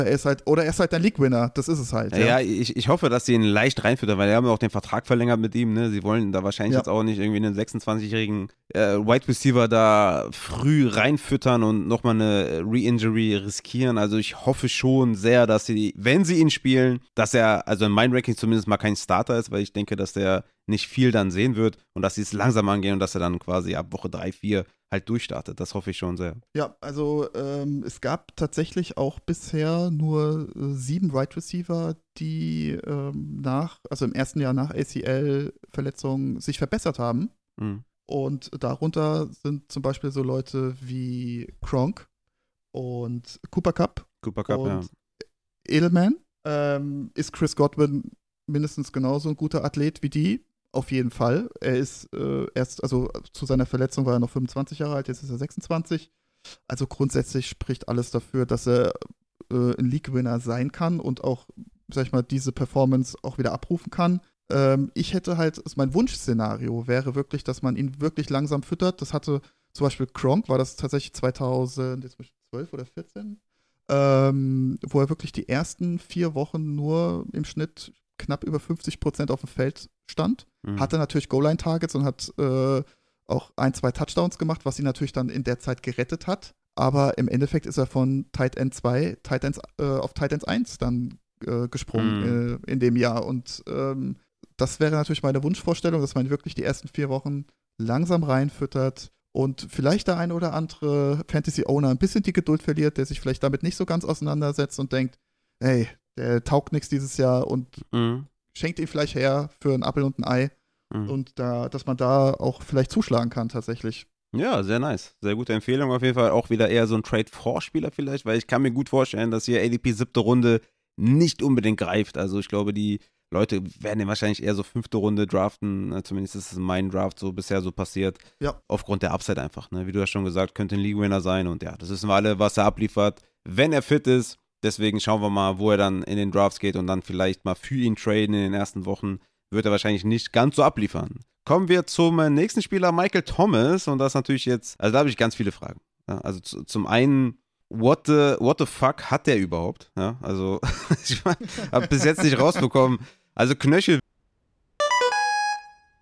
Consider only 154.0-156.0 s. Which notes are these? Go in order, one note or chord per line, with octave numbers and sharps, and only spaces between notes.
D5
B5
B4
G#5